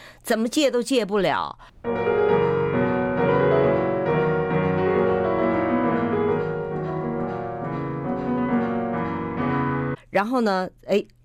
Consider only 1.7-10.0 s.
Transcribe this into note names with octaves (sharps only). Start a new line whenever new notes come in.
A#2 F#3 A#4
A#4
G#4
G#4
F#2 C#3 E3 A#4
E2 B2 F#3
E2 C#3 F#3 A#4
B4
G#4
E4
A#2 F#3
E2 D#3 F#3 A#4
F#2 D#3 F#3 A#4
F#4
G#4
A#2 F#3 A#4
F#4
E4
A#2 F#3 E4
D#4
B3
G#2 E3 A#3
B3
G#4
E2 D#3 F#3 A#4
E2 D#3 F#3 F#4
E4
A#3
A#2 F#3
E2 C#3 E3
E2 C#3 F#3 B3
C#4
B3
B3
A#2 F#3 A#3
F#2 E3
E2 C#3 E3 B3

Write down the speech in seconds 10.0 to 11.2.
然后呢，哎，